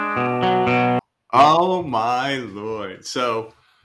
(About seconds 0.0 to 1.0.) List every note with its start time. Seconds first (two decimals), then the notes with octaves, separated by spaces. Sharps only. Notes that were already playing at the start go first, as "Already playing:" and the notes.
Already playing: G#3 D4
0.16 B2
0.43 F#3
0.67 B2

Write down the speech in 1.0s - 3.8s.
Oh my lord! So